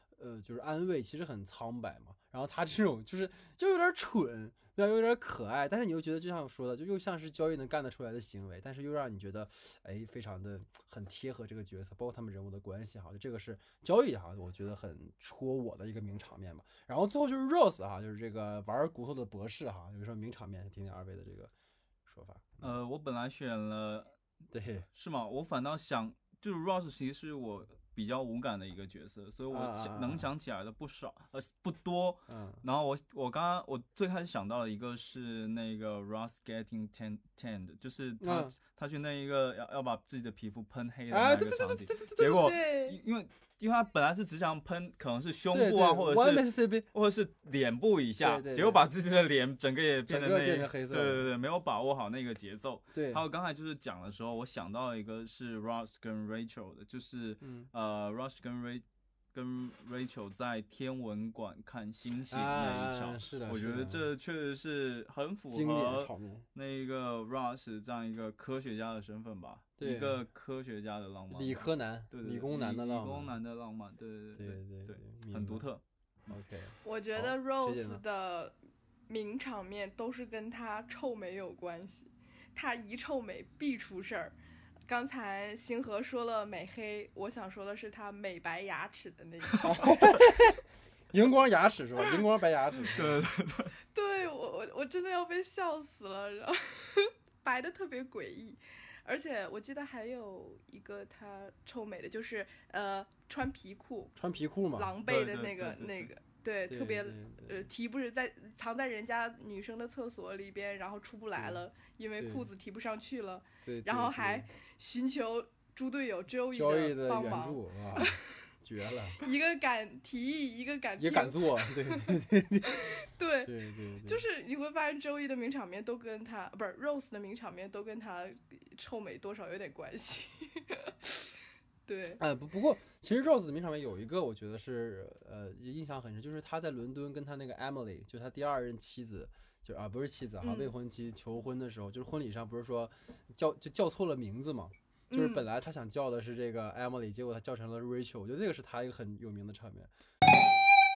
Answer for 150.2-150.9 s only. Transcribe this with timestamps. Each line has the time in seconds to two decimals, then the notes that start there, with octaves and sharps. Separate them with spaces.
150.22 F#5
150.28 G#5
150.34 G5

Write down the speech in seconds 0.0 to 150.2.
呃就是安慰其实很苍白嘛，然后他这种就是又有点蠢，对吧？又有点可爱，但是你又觉得就像我说的，就又像是交易能干得出来的行为，但是又让你觉得哎非常的很贴合这个角色，包括他们人物的关系哈，就这个是交易哈，我觉得很戳我的一个名场面吧。然后最后就是 Rose 哈，就是这个玩骨头的博士哈，有什么名场面？听听二位的这个说法。呃，我本来选了对，是吗？我反倒想，就是 Rose 其实是我比较无感的一个角色，所以我想、啊能想起来的不少，呃，不多。嗯。然后我我刚刚我最开始想到的一个是那个 Ross getting tan tanned，就是他、嗯。他去那一个要要把自己的皮肤喷黑的啊那个场景，结果对，因因为因为他本来是只想喷可能是胸部啊，对或者是或者是脸部以下，结果把自己的脸整个也变得那变成黑色对对对，没有把握好那个节奏。对。还，有刚才就是讲的时候，我想到一个是 Ross 跟 Rachel 的，就是嗯呃，Rush 跟 Ray 跟 Rachel 在天文馆看星星那一场，啊，是的，我觉得这确实是很符合 那个 Rush 这样一个科学家的身份吧，对。一个科学家的浪漫，理科男，对理工男的浪漫，理工男的浪漫，对对对对对对，很独特。OK，我觉得 Rose 的 名场面都是跟他臭美有关系，他一臭美必出事儿。刚才星河说了美黑，我想说的是他美白牙齿的那个。荧光牙齿是吧？荧光白牙齿。对 对对，对我我我真的要被笑死了，然后白的特别诡异，而且我记得还有一个他臭美的，就是呃穿皮裤，穿皮裤嘛，狼狈的对对那个对对那个，对，特别呃提不是在藏在人家女生的厕所里边，然后出不来了，因为裤子提不上去了，对，然后还 寻求猪队友交易 Joey 的帮忙，啊，绝了，一个敢提议，一个敢也敢做，对对对。对对对，就是你会发现周一的名场面都跟他不是 Rose 的名场面都跟他 臭美多少有点关系。对，哎，不不过，其实 Rose 的名场面有一个，我觉得是呃印象很深，就是他在伦敦跟他那个 Emily，就他第二任妻子，就啊不是妻子哈，嗯。未婚妻求婚的时候，就是婚礼上不是说叫就叫错了名字嘛，就是嗯。本来他想叫的是这个 Emily，结果他叫成了 Rachel，我觉得那个是他一个很有名的场面，